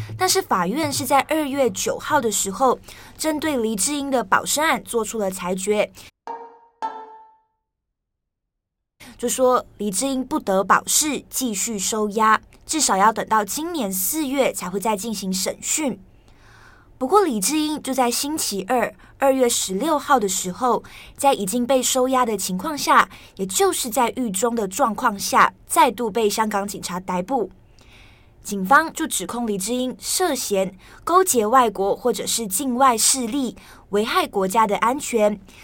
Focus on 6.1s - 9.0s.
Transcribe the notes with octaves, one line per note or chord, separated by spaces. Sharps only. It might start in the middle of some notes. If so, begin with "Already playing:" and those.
A#4
A4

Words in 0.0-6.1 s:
但是法院是在二月九号的时候，针对黎智英的保释案做出了裁决，